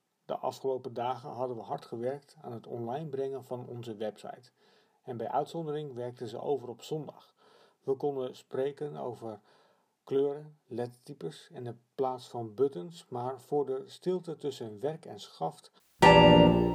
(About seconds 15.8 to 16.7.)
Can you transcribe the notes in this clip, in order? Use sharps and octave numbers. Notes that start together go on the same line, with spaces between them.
A#1 E2 G2 G4 A5 A#5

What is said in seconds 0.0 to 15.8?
De afgelopen dagen hadden we hard gewerkt aan het online brengen van onze website. En bij uitzondering werkten ze over op zondag. We konden spreken over kleuren, lettertypes en de plaats van buttons, maar voor de stilte tussen werk en schaft